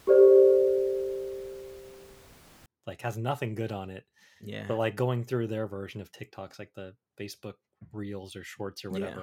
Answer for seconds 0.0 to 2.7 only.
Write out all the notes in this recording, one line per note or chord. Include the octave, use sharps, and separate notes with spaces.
G4 A4 C5 D5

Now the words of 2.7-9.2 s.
like has nothing good on it, Yeah. but like going through their version of TikToks, like the Facebook Reels or Shorts or whatever.